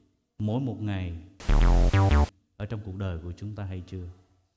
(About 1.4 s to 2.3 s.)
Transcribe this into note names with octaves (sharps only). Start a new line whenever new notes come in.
D1
F1
G2
D2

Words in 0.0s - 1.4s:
mỗi một ngày